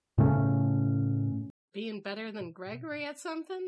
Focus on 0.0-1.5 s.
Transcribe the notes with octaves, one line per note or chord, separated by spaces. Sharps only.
A2 C#3 A3 C#4